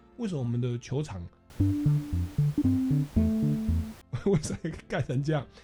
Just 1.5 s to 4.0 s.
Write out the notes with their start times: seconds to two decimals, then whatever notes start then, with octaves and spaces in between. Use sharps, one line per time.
1.60 G2 D4
1.86 D3
2.12 F2
2.38 D3
2.58 D4
2.64 G2 C4
2.90 D3
3.16 E2 A3
3.42 D3
3.68 E2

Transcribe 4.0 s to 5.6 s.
为什么盖成这样？